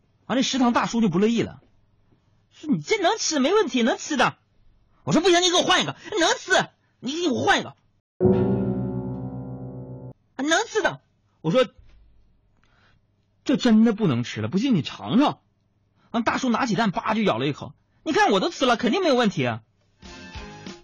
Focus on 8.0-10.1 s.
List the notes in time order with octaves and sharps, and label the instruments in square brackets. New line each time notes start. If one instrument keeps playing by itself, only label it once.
[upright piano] C2 B2 F#3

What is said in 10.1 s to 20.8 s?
能吃的。我说这真的不能吃了，不信你尝尝。完，大叔拿起蛋叭就咬了一口，你看我都吃了，肯定没有问题啊。